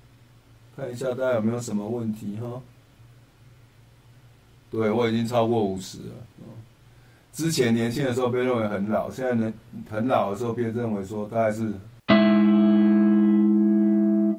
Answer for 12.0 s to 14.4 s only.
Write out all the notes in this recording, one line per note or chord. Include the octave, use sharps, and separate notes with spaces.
G#3 D#4 E4 E5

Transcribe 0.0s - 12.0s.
看一下大家有没有什么问题哈？对，我已经超过五十了。之前年轻的时候被认为很老，现在呢很老的时候被认为说大概是